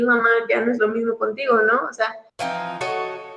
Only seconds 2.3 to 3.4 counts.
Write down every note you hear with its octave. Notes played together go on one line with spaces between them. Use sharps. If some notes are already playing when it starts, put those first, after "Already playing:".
E3 F3 C4 D#4
F#4 A4 C#5 D#5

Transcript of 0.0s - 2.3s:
es mamá, ya no es lo mismo contigo, ¿no? O sea,